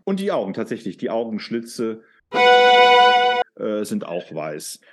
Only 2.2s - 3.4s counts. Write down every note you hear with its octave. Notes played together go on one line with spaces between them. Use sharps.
B4 F#5